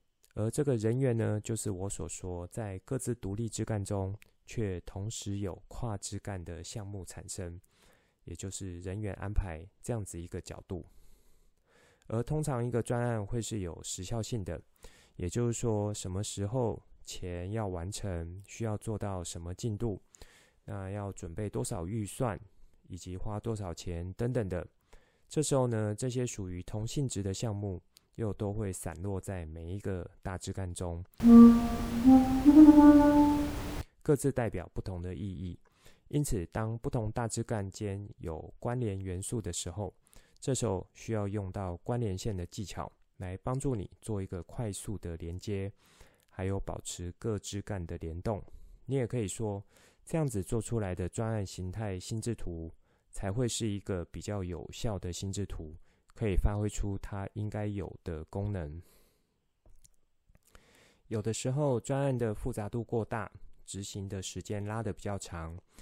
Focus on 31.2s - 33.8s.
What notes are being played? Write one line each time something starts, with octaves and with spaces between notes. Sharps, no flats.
A#3
C4
D4
D#4
D4
D4